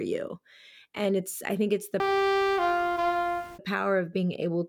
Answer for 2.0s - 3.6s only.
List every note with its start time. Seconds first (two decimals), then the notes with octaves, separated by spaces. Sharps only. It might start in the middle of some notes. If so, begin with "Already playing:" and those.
Already playing: G4
2.58 F4
2.98 F4